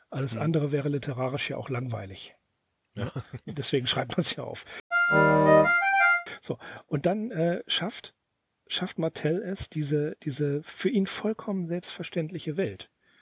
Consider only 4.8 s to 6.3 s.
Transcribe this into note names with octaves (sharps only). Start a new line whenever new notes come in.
F5
D#2 D#3 G3
D#5
F5
G5
G5
F5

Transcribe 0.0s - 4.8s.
Alles Mhm. andere wäre literarisch ja auch langweilig. Ja. Deswegen schreibt man es ja auf.